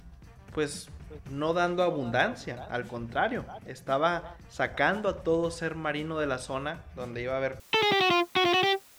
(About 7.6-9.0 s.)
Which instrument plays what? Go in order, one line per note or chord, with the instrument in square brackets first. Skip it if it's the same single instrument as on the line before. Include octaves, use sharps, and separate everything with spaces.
[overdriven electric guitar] A4
G#4
G4
F#4
F4
F#4
F4
F#4
G4